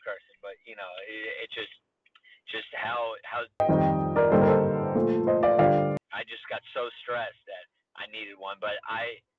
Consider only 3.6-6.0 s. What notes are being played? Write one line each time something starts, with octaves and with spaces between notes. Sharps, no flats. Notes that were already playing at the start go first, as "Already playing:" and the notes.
Already playing: D#5 G5
F2 D#3 G3
A#4 D5
G2 D3 G3 A#3 D#4 A4 C5
A#4
A4 C5
A#2 F3 A3
C5 D#5
D5 F5
D3 G3 D4 F4 D5 F5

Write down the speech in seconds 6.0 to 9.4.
I just got so stressed that I needed one. But I